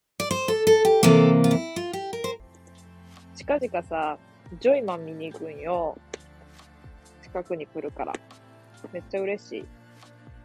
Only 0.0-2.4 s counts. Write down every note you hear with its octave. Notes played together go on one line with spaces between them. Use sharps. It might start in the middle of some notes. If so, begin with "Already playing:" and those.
D5
C5
A4
A4
G4
C3 E3 A#3 A4
F4
E4
F4
G4
A#4
C5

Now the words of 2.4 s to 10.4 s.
近々さ、ジョイマン見に行くんよ。近くに来るから。めっちゃ嬉しい。